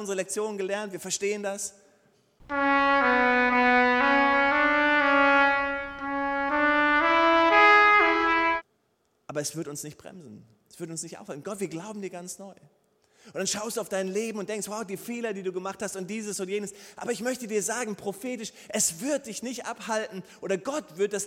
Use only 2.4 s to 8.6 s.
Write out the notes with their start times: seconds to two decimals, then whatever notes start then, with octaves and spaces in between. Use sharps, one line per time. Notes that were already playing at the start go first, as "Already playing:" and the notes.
2.51 C#4
3.02 B3
3.51 B3
4.01 C#4
4.51 D4
5.01 C#4
6.01 C#4
6.50 D4
7.01 E4
7.51 G#4
8.01 E4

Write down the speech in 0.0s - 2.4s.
unsere Lektionen gelernt, wir verstehen das.